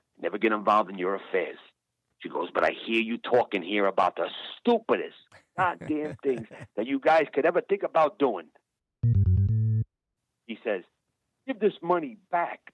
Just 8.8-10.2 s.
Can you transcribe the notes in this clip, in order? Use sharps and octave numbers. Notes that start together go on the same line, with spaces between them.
A#2
G2
F#2
G2
A2